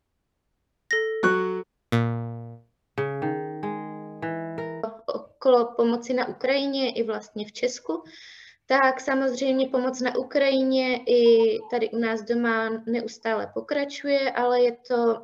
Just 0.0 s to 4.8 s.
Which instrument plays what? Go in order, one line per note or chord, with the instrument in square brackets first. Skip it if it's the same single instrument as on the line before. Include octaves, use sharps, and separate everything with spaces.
[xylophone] A4 A#6
[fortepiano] F#3 C#6 F#6
[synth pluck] A#2
[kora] C#3
D#3
G#3
E3
A#4